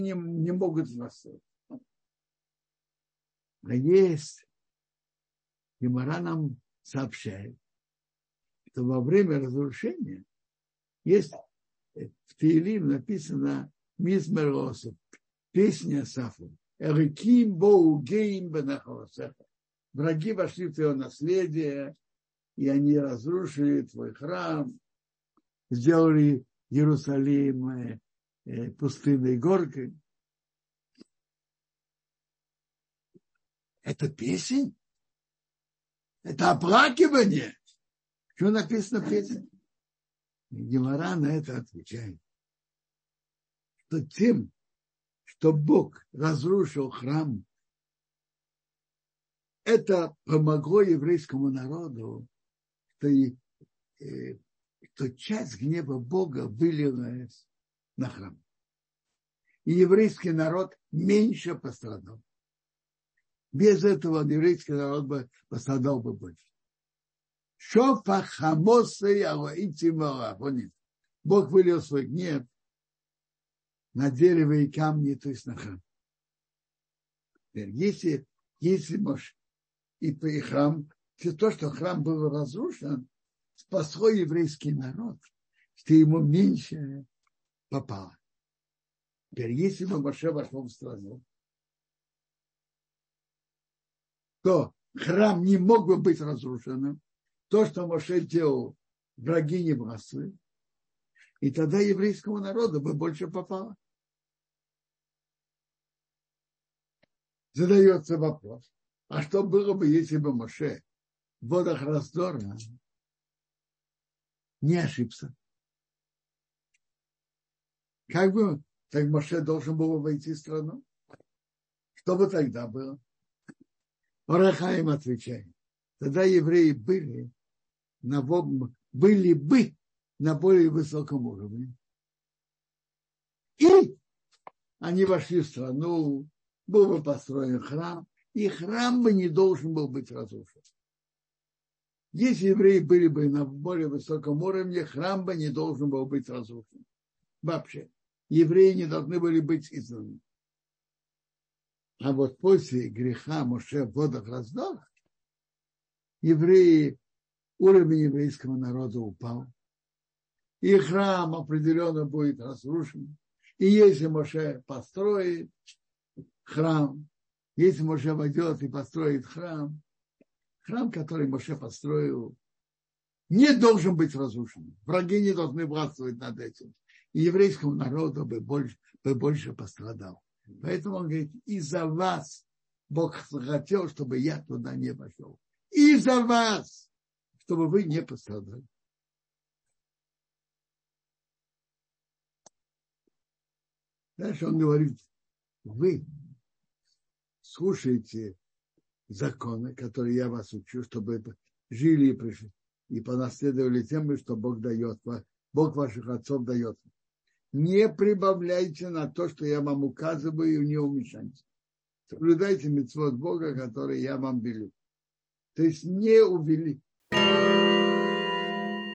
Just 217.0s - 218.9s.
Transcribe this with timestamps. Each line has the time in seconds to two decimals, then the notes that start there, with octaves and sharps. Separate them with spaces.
217.12 F3 G3 G#3 F4 B4 B5 A#6 F7